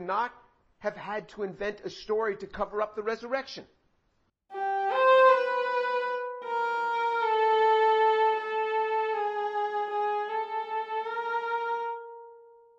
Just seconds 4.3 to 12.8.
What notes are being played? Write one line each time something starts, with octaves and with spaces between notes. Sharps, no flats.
G4
C5
B4
A#4
A4
A4
G#4
G#4
A4
A#4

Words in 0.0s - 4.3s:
not have had to invent a story to cover up the resurrection.